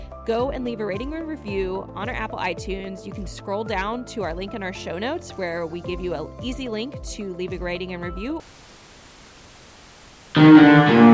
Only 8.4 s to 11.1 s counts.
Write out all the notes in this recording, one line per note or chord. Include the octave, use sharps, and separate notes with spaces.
D#3
D3
A#2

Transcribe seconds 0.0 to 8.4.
go and leave a rating and review on our Apple iTunes. You can scroll down to our link in our show notes where we give you an easy link to leave a rating and review.